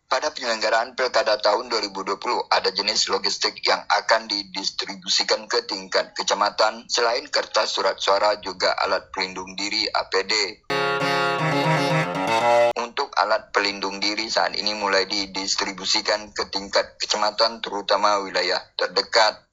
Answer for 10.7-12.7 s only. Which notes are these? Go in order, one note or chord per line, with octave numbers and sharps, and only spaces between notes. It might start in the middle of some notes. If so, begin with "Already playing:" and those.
Already playing: C#3 F3
C#3 F3
C3 D#3
C#3 F3
C3 D#3
C#3 F3
C3 D#3
F2
F#2
A2
A#2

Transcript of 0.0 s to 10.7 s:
Pada penyelenggaraan Pilkada tahun 2020, ada jenis logistik yang akan didistribusikan ke tingkat kecamatan. Selain kertas surat suara, juga alat pelindung diri APD.